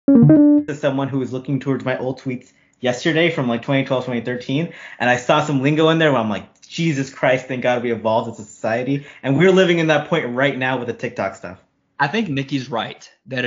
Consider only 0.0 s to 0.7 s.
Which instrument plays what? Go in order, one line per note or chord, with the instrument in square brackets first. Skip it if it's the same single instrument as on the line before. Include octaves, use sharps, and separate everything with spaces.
[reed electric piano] C#4
A#3
D3
D#4
D4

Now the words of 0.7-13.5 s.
as someone who was looking towards my old tweets yesterday from like 2012, 2013, and I saw some lingo in there where I'm like, Jesus Christ, thank God we evolved as a society, and we're living in that point right now with the TikTok stuff. I think Nikki's right that